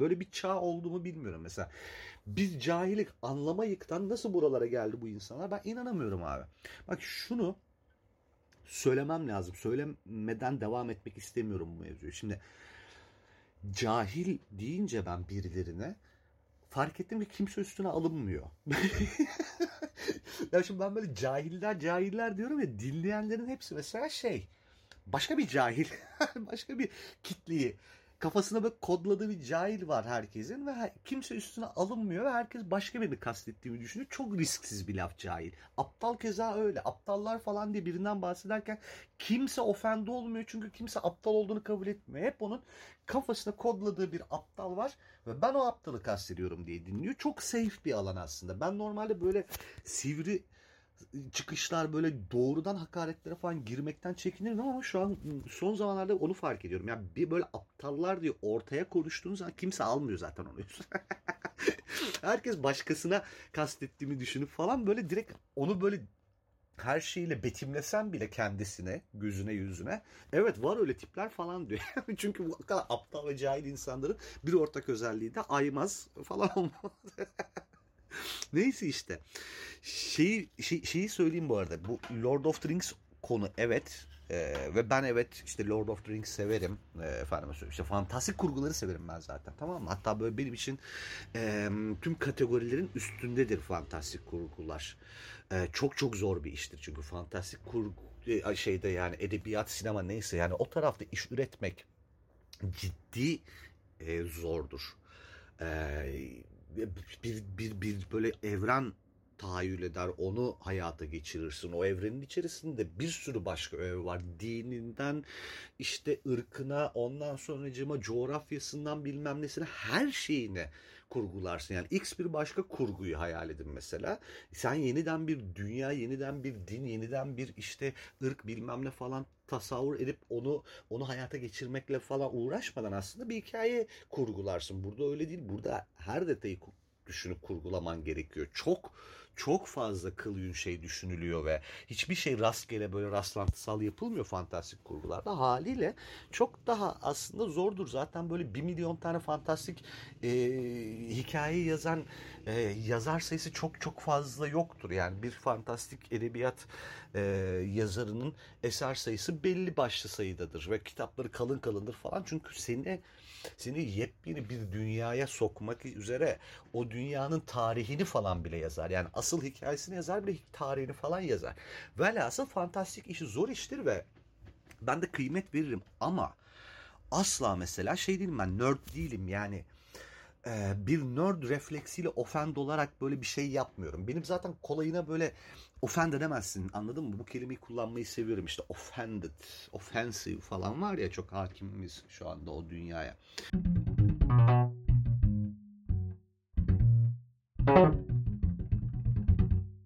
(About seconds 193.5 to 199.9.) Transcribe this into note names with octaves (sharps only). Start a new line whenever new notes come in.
F#3
F3
G#2
F#2
G#2
D#3
C#3
B2
A#2
B2
B2
A#2
G#2
F#2
F2
F#2
A#2
B2
C#3
F#3
D#3
C#3
B2
G#2
F2
F#2
G#2
A#2
B2
A#2
G#2
F#2
F#2
F#2